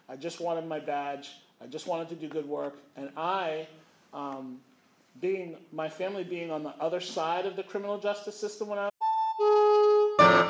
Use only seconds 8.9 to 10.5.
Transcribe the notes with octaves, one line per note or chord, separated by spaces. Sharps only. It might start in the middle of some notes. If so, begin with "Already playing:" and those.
A5
G#4
F2 A2 D5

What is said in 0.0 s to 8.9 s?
I just wanted my badge. I just wanted to do good work. And I, um, being my family being on the other side of the criminal justice system when I